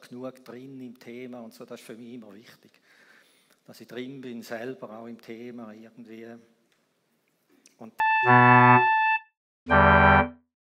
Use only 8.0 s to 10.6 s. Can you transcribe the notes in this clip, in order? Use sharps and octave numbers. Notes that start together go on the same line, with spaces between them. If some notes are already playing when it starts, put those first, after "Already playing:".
Already playing: A5
B2 B3
E2 D3 G3 G5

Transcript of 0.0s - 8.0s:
genug drin im Thema und so, das ist für mich immer wichtig. Dass ich drin bin, selber auch im Thema irgendwie. Und